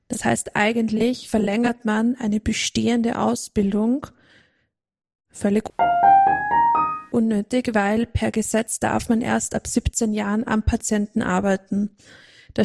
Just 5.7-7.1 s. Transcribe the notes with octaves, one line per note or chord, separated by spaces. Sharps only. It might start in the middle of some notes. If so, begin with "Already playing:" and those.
F5
G5
G#5
A#5
D#6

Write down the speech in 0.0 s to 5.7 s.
Das heißt, eigentlich verlängert man eine bestehende Ausbildung völlig